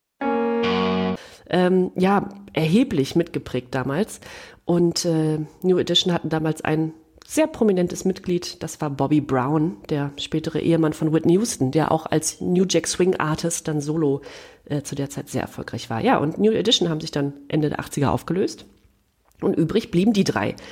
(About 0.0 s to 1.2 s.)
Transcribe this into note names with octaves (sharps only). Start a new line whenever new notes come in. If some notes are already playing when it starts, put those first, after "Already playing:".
A#3 C#4
F#2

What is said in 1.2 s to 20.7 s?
ähm, ja, erheblich mitgeprägt damals. Und äh, New Edition hatten damals ein sehr prominentes Mitglied, das war Bobby Brown, der spätere Ehemann von Whitney Houston, der auch als New Jack Swing Artist dann solo äh, zu der Zeit sehr erfolgreich war. Ja, und New Edition haben sich dann Ende der 80er aufgelöst. Und übrig blieben die drei,